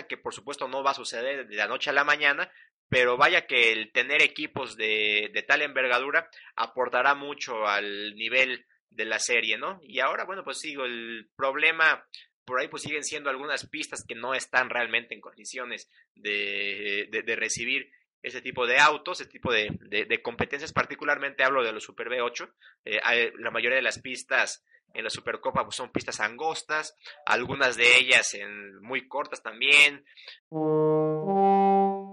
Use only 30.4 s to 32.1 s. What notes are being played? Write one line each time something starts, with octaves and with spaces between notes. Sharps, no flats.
D#3
G3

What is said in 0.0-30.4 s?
que por supuesto no va a suceder de la noche a la mañana, pero vaya que el tener equipos de, de tal envergadura aportará mucho al nivel de la serie, ¿no? Y ahora, bueno, pues sigo, el problema por ahí pues siguen siendo algunas pistas que no están realmente en condiciones de, de, recibir ese tipo de autos, ese tipo de, de, competencias, particularmente hablo de los Super B8, eh, la mayoría de las pistas en la Supercopa pues, son pistas angostas, algunas de ellas en muy cortas también,